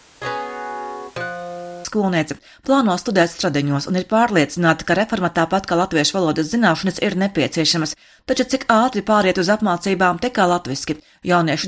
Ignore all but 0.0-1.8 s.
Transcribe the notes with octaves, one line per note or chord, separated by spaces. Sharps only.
B3 C#4 F#4 G#4
F3 F#5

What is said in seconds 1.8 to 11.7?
skolniece plāno studēt stradeņos un ir pārliecināta, ka reforma tāpat kā latviešu valodas zināšanas ir nepieciešamas, taču cik ātri pāriet uz apmācībām kā latviski. Jauniešu